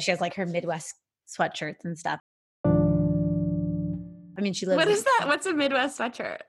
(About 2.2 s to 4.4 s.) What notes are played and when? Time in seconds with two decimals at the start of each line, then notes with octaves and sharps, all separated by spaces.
2.64 C2 G#2 D#3 F3 D4 D5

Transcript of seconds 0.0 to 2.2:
She has like her Midwest sweatshirts and stuff.